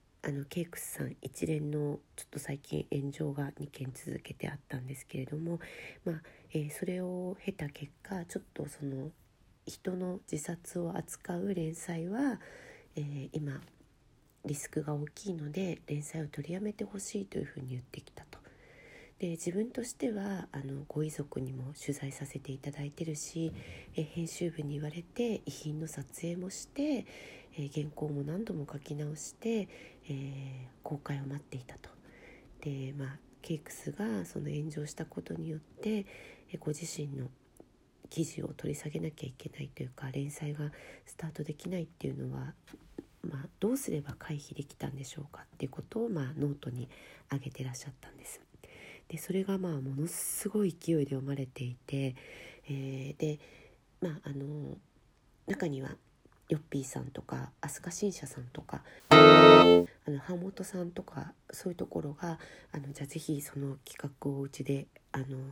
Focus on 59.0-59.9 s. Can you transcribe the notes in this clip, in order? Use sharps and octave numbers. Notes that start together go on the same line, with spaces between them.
F2 D#3 A4 D#5 E5 A#5